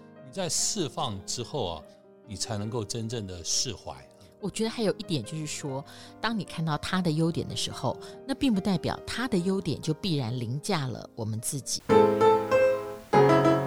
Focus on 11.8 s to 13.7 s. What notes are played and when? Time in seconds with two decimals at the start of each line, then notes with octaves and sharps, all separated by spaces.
11.89 A2 G#3 C4 A4
12.21 A4
12.51 C5
13.13 C#3 F#3 C4 G#4
13.29 E4
13.45 E4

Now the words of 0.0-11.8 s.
你在释放之后啊，你才能够真正的释怀。我觉得还有一点就是说，当你看到他的优点的时候，那并不代表他的优点就必然凌驾了我们自己。